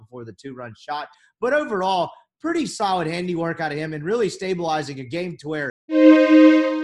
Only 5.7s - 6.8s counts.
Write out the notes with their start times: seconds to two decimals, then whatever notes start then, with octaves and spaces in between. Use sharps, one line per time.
5.88 D#4 C5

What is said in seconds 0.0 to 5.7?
before the two run shot. But overall, pretty solid handiwork out of him and really stabilizing a game to where,